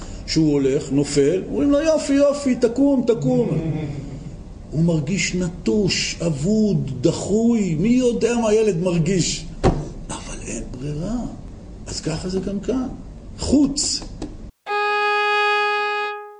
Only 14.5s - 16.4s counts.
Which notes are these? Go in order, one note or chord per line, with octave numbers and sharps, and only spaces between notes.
G#4